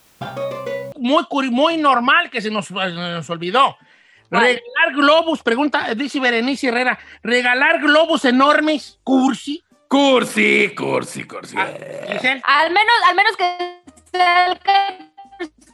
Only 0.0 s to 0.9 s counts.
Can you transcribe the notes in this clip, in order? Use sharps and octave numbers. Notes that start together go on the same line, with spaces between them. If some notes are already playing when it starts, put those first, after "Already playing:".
C2 C3 F5 G5
C#5 D#5
C5 D5
B4 C#5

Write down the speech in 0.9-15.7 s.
muy, muy normal que se nos, nos olvidó. ¿Cuál? Regalar globos, pregunta, dice Berenice Herrera, regalar globos enormes, cursi. Cursi, cursi, cursi. Giselle. Al menos, al menos que sea el 14